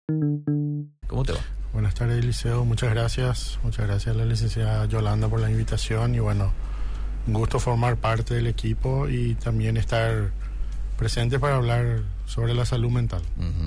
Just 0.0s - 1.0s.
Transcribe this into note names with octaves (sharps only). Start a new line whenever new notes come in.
D#3
D3
D3